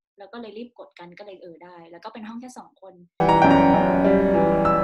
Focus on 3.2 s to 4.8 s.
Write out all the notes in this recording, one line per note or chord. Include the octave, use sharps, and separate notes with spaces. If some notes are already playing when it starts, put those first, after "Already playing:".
Already playing: E3 G3 F#5 G5
A#5
F#2 G5
A#5
F#2
G3
E3
E6